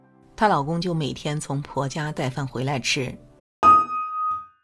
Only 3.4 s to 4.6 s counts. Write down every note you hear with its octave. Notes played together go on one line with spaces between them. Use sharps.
D#6